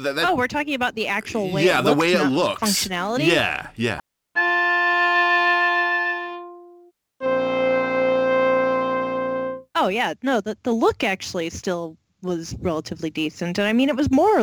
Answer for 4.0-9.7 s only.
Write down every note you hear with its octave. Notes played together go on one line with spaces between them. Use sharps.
F4 A5
A#1 C4 C5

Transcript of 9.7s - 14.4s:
Oh yeah, no, the the look actually still was relatively decent, and I mean it was more or